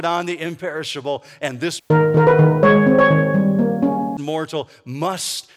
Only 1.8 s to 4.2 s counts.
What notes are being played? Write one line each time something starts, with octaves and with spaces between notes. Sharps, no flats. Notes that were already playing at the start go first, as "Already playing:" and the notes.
D#3 A#4
D#3 A#4
B4
D#3
G#3 C#5
C4
C#5
D#3
G3
A#3
C#4